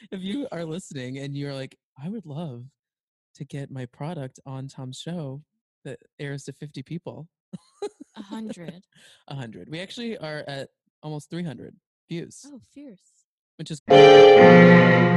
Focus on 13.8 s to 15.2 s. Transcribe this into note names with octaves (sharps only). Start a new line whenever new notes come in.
D3 G#4 C5 D5 F5 G5
B2 F3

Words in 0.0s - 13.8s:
if you are listening and you're like, I would love to get my product on Tom's show that airs to 50 people, A hundred. A 100. We actually are at almost 300 views, Oh, fierce. which is